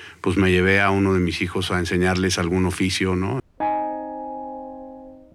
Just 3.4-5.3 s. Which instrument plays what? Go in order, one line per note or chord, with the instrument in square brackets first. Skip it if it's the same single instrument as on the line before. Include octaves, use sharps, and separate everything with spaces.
[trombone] C4 [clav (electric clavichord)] D#4 [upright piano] G#5